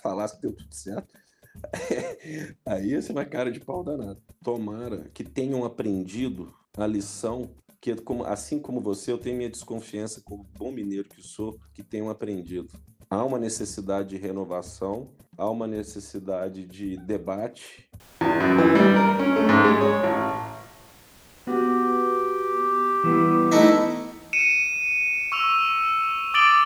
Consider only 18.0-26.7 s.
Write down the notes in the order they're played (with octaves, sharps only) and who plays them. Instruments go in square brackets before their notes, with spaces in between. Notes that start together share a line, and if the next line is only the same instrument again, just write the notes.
[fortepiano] E2
F#2
E3
G3
A#4
C#4
A3
G#2
G#3
C#5
A1
[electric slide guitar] B3 F#4 [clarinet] G4
[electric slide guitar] E3 G3 B3
[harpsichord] A3 D#4 E4 [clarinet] F#5
[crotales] C#7 D#7 E7
C#6 E6 F7
D6 D#6 A6 D7 F#7 G7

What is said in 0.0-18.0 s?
falasse que deu tudo certo, Aí esse vai cara de pau danado. Tomara que tenham aprendido a lição que, assim como você, eu tenho minha desconfiança, como bom mineiro que sou, que tenham aprendido. Há uma necessidade de renovação, há uma necessidade de debate,